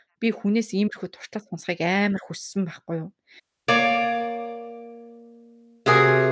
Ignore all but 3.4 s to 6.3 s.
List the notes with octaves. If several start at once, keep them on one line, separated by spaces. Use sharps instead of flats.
A#3 C#5 D5
C3 F#4 G#4 A#4